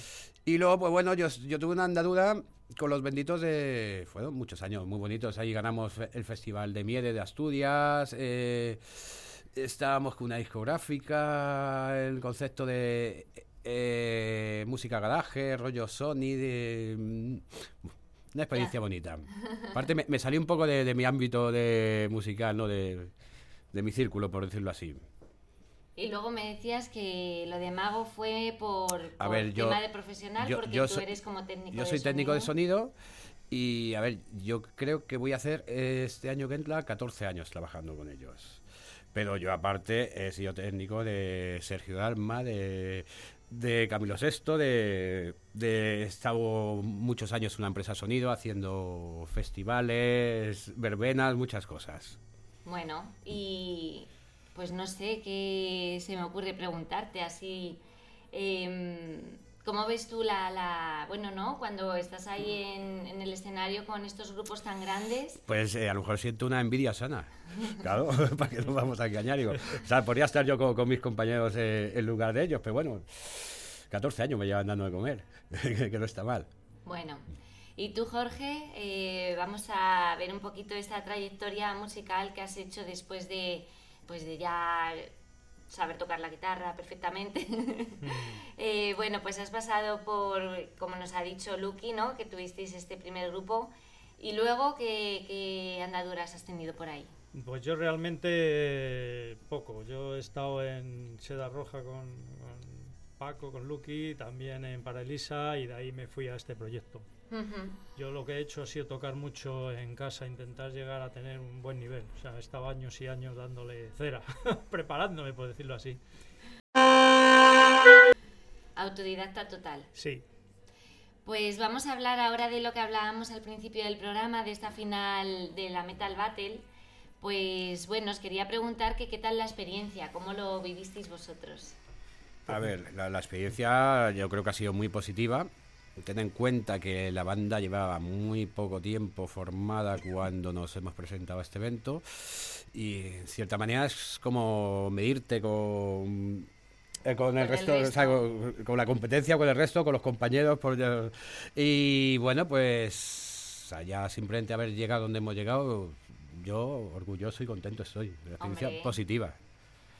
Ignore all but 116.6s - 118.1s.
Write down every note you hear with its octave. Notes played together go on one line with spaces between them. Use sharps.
C4
B4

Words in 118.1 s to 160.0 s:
Autodidacta total. Sí, Pues vamos a hablar ahora de lo que hablábamos al principio del programa, de esta final de la Metal Battle. Pues bueno, os quería preguntar que qué tal la experiencia, cómo lo vivisteis vosotros. A ver, la, la experiencia yo creo que ha sido muy positiva. Ten en cuenta que la banda llevaba muy poco tiempo formada cuando nos hemos presentado a este evento y en cierta manera es como medirte con, eh, con el resto, o sea, con, con la competencia, con el resto, con los compañeros. por- y bueno, pues allá simplemente haber llegado donde hemos llegado, yo orgulloso y contento estoy. de La experiencia Hombre. positiva.